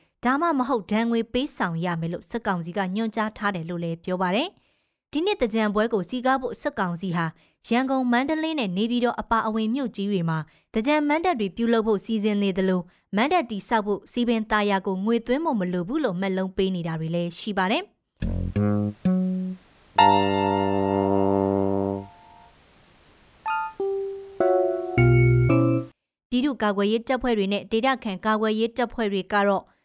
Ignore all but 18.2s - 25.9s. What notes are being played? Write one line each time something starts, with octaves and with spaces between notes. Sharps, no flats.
F1
G#2
F#3
G2 F5 A5 A#5
A5 D#6 F6
G4
F4 F#4 C#5 E5 F#5
B1 B2 F4 G4 F6 C#7
B2 C#4 E4 C5 D6 E6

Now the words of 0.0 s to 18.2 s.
ဒါမှမဟုတ်ဒဏ်ငွေပေးဆောင်ရမယ်လို့စက်ကောင်စီကညွှန်ကြားထားတယ်လို့လည်းပြောပါရယ်ဒီနှစ်တကြံပွဲကိုစီကားဖို့စက်ကောင်စီဟာရန်ကုန်မန္တလေးနဲ့နေပြည်တော်အပါအဝင်မြို့ကြီးတွေမှာတကြံမန္တက်တွေပြုလုပ်ဖို့စီစဉ်နေသလိုမန္တက်တီဆောက်ဖို့စီပင်သားရကိုငွေသွင်းဖို့မလိုဘူးလို့မှတ်လုံးပေးနေတာတွေလည်းရှိပါတယ်။